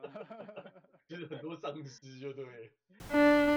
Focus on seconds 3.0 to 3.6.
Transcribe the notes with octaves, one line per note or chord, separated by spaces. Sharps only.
D4